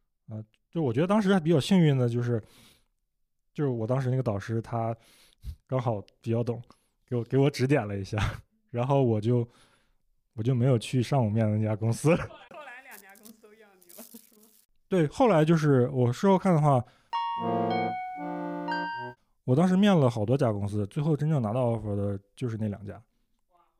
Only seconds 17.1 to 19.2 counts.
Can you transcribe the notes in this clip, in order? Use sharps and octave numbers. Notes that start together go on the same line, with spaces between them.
A#5 C#6
A2 F3 A#3
F#5
F3 D4
A#5 G6
B2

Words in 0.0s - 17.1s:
啊、就我觉得当时还比较幸运的，就是就是我当时那个导师他刚好比较懂，给我给我指点了一下，然后我就我就没有去上午面的那家公司。后来两家公司都要你了，是吗？对，后来就是我事后看的话，